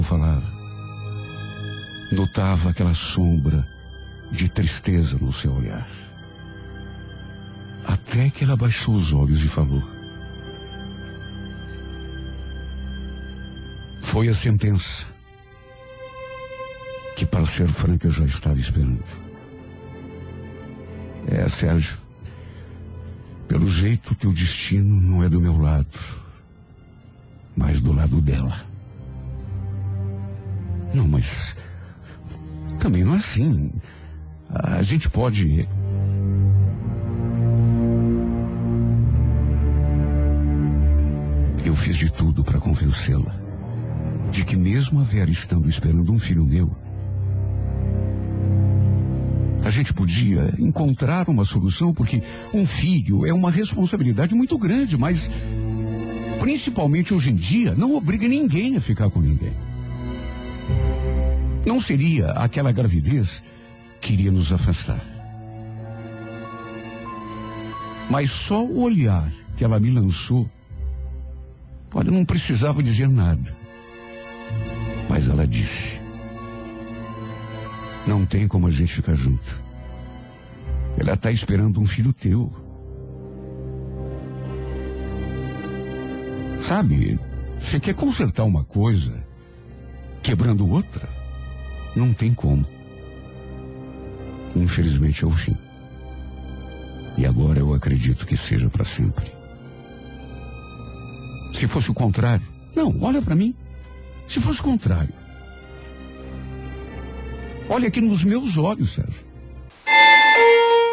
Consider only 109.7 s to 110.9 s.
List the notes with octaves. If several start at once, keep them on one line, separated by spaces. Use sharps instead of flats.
A5 C7
A#4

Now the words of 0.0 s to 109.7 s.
eu falava, notava aquela sombra de tristeza no seu olhar. Até que ela baixou os olhos e falou: Foi a sentença que, para ser franca, eu já estava esperando. É, Sérgio, pelo jeito teu destino não é do meu lado, mas do lado dela. Não, mas também não é assim. A gente pode. Eu fiz de tudo para convencê-la de que mesmo a Vera estando esperando um filho meu, a gente podia encontrar uma solução porque um filho é uma responsabilidade muito grande, mas principalmente hoje em dia não obriga ninguém a ficar com ninguém. Não seria aquela gravidez que iria nos afastar. Mas só o olhar que ela me lançou, olha, não precisava dizer nada. Mas ela disse: Não tem como a gente ficar junto. Ela está esperando um filho teu. Sabe, você quer consertar uma coisa quebrando outra? Não tem como. Infelizmente é o fim. E agora eu acredito que seja para sempre. Se fosse o contrário, não, olha para mim. Se fosse o contrário, olha aqui nos meus olhos, Sérgio,